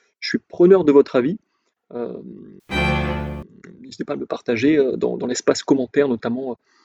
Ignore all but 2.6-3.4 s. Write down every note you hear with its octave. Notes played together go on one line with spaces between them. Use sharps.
D2 D3 F3 A3 D4 G5